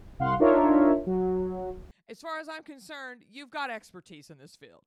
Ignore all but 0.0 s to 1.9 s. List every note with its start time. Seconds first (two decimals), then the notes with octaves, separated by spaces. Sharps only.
0.19 C2 F5 F#5 C6
0.39 D4 D#4 F4 A#4 C#5 E5
1.06 F#3